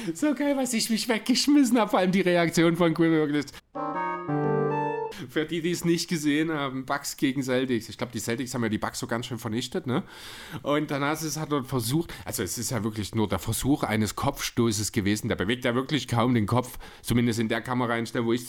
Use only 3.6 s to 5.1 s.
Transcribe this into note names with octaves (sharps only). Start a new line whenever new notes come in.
D#3 C4 D4 C#5
F3 D#4 C#5
D3 G4
G3 A#3 B3
A4 A#4 A5